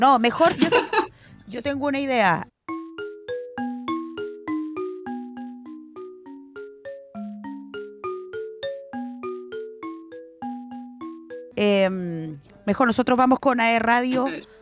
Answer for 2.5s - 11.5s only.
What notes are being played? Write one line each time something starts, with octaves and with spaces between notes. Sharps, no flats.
E4
G#4
B4
B3
E4
G#4
D#4
F#4
B3
B3
D#4
F#4
C#4
G#4
C#5
G#3
C#4
G#4
F#4
A4
C#5
B3
F#4
A4
E4
B4
B3
B3
E4
B4